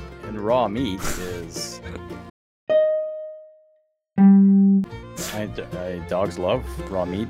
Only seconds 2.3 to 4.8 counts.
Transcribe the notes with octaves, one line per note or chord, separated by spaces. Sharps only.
D#5
G3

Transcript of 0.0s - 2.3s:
and raw meat is.